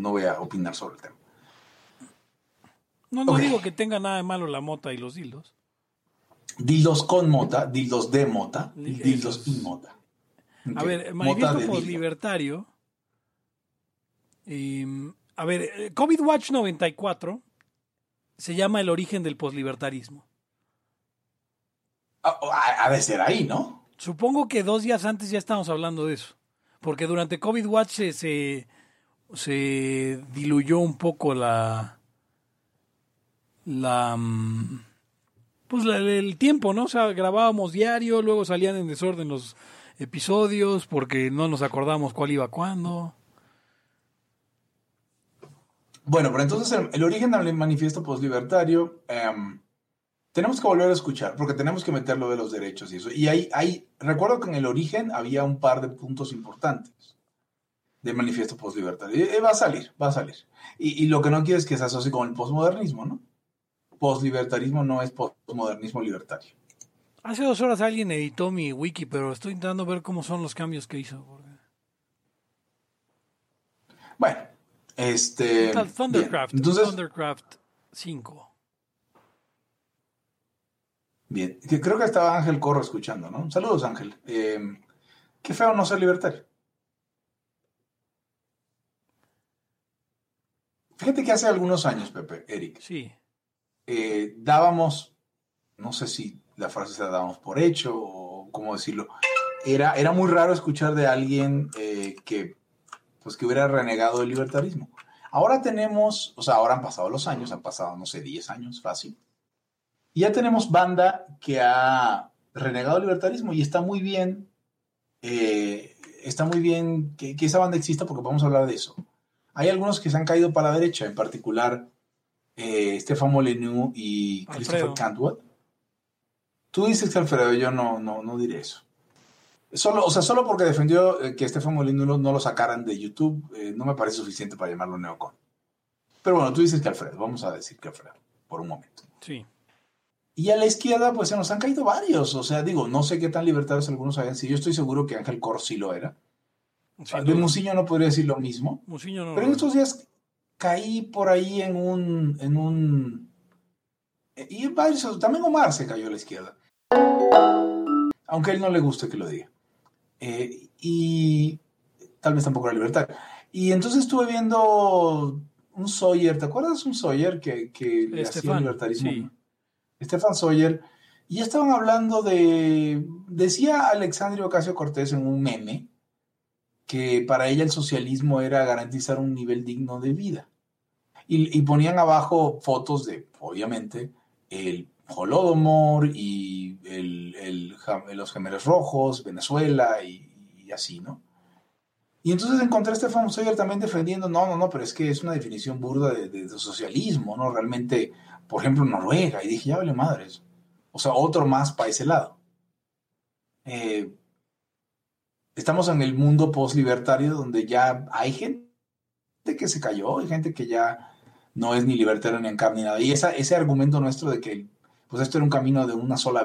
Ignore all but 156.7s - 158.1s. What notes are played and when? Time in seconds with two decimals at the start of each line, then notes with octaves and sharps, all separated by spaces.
156.92 B3 C#4
157.19 G4 B4 F#5
157.32 G#3 E4 E5 F#5
157.86 D4 E6